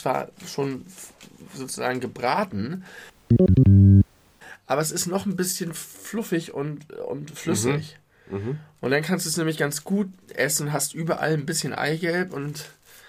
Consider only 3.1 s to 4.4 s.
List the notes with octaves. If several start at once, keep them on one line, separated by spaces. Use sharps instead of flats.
A#2
F#3
F#2
C3
G2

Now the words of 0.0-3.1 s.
zwar schon sozusagen gebraten,